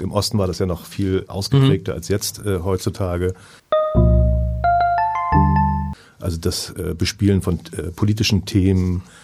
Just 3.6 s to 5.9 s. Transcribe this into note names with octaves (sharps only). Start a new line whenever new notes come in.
D#5
C2 A#2 F3
F5
F5
A5
C6
D#2 D3 G3 A5
A5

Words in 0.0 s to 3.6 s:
Im Osten war das ja noch viel ausgeprägter mhm. als jetzt äh, heutzutage.